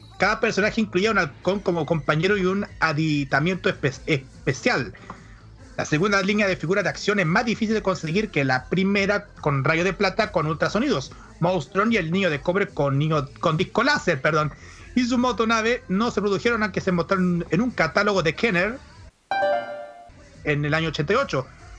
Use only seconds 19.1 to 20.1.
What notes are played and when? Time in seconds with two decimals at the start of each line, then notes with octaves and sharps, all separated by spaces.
19.31 G5
19.42 D5
19.52 F5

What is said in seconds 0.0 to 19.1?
Cada personaje incluía un halcón como compañero y un aditamiento espe- especial. La segunda línea de figuras de acción es más difícil de conseguir que la primera con rayo de plata con ultrasonidos. Monstron y el niño de cobre con, niño, con disco láser, perdón. Y su motonave no se produjeron aunque se mostraron en un catálogo de Kenner